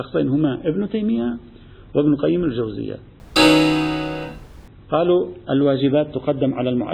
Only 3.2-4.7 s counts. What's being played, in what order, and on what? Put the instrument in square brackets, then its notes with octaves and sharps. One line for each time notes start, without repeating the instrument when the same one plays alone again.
[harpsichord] D#3 F#3 B3 C#4 D#4 E4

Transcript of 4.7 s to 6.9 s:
قالوا الواجبات تقدم على المع...